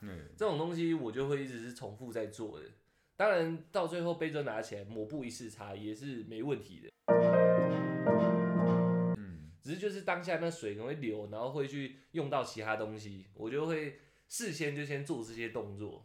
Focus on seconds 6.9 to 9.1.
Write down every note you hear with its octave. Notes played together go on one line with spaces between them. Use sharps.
A#2 F3 A#4 D5
C5 D#5
C3 D#3
A2 F3 A#4 D5
A#2 F3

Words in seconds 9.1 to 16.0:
嗯，只是就是当下那水可能会流，然后会去用到其他东西，我就会事先就先做这些动作。